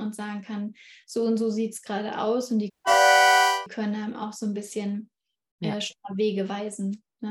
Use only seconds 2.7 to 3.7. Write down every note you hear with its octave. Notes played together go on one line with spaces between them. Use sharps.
G4 B4 D5 F5 F#5 B5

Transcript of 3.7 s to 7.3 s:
können einem auch so ein bisschen ja. äh, Wege weisen. Ne?